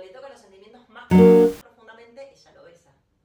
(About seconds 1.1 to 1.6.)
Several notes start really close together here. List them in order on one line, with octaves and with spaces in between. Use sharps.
F#3 D4 A#3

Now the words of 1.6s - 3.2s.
profundamente, ella lo besa,